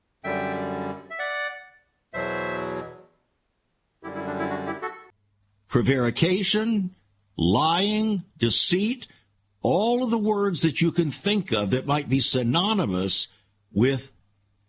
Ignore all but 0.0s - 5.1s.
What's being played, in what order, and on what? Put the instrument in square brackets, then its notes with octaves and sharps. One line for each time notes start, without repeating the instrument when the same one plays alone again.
[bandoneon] F#2 D3 G3 E5 G5
E5
D5 F#5
E2 B2 F#3 C5 E5
F#2 D3 G3 E4 G4
E4
D4
E4
D4 F#4
E4 G4
F#4 A4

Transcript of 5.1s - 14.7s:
prevarication, lying, deceit, all of the words that you can think of that might be synonymous with